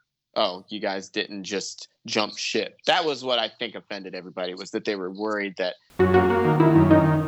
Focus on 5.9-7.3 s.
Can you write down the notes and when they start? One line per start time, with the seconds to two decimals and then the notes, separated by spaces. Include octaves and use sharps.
5.99 F#2 F#4
6.14 A#3 F#4
6.30 A#3 F#4
6.44 D#3
6.60 D#3 E4
6.76 F#2
6.90 D#3 D#4